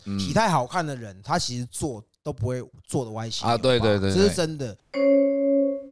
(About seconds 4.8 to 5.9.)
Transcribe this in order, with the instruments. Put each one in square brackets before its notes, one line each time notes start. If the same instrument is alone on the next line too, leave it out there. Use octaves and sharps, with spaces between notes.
[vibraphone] C#4 C5 C#5